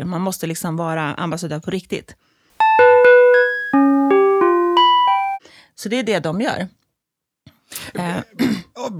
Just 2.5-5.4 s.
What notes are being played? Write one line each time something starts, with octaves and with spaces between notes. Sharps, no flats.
A5
B4
B4
G#6
C#4
G4
F4
B5
G5